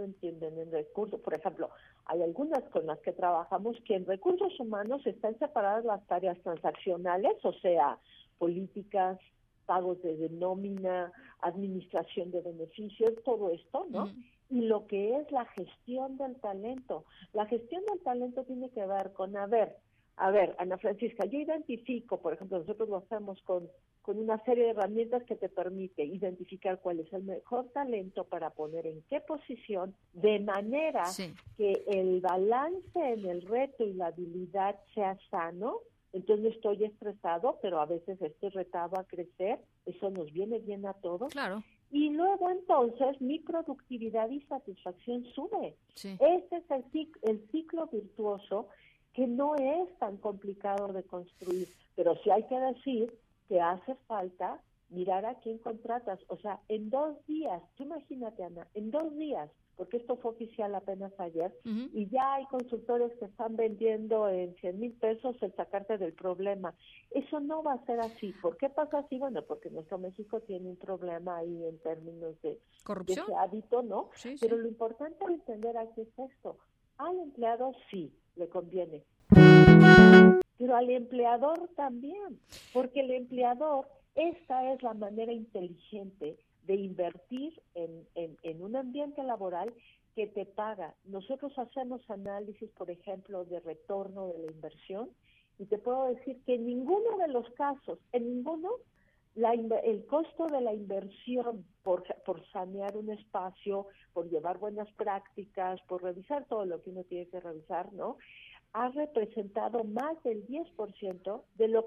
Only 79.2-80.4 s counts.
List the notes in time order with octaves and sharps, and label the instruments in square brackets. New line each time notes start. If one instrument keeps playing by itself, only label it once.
[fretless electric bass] G#3
[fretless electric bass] D#3 F#3 [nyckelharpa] F#4
[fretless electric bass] E3 G#3
[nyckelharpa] F#4
[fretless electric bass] F#3 A3